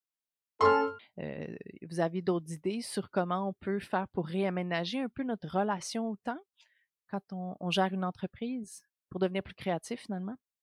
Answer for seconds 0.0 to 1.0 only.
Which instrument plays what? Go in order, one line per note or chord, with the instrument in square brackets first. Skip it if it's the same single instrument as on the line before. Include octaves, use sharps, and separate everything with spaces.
[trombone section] C#4 A4 [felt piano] C6 F6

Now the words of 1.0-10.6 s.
euh, vous avez d'autres idées sur comment on peut faire pour réaménager un peu notre relation au temps quand on, gère une entreprise pour devenir plus créatif finalement?